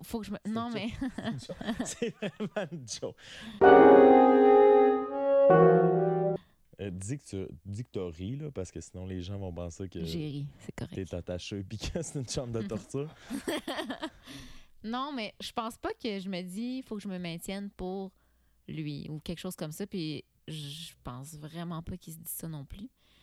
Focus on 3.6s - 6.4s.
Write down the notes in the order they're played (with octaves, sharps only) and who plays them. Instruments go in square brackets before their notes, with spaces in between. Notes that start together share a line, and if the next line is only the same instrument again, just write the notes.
[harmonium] C4 G#4 [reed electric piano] C#4 A#4 [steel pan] G4 D#5 F#5
[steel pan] E4 C#5 F#5
[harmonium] C#4
[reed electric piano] E3 F#4 [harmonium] F3 [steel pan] A#4
[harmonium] G3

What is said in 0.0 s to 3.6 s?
faut- que je me. Non, mais. c'est vraiment une joke.